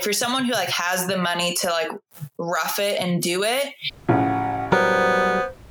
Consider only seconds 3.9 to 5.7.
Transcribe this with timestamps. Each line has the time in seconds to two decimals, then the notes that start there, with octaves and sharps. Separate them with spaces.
4.09 A1 C#3 F3 F#5
4.72 F#3 G3 B3 A#4 C5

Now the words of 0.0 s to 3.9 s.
If you're someone who like has the money to like rough it and do it,